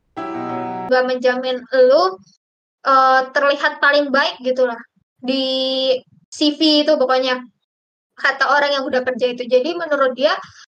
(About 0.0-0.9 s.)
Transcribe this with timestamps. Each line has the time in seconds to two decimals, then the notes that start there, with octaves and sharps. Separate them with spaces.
0.17 F#3 E4 G4
0.34 B2
0.49 F#3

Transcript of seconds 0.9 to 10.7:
Gak menjamin lu uh, terlihat paling baik gitulah di CV itu pokoknya kata orang yang udah kerja itu. Jadi menurut dia